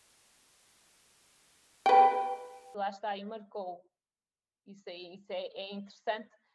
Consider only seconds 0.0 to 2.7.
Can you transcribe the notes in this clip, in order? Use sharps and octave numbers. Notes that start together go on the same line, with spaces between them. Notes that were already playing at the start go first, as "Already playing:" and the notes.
B4 G5